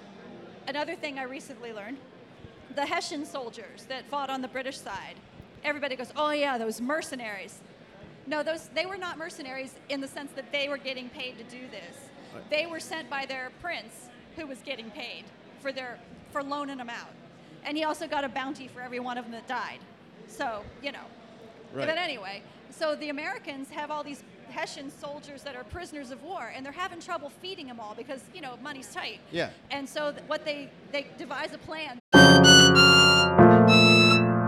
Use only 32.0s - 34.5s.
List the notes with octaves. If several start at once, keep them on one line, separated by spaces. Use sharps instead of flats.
F2 C#3 F#3 G6
F#6
F6
A#2 F3 A3
E6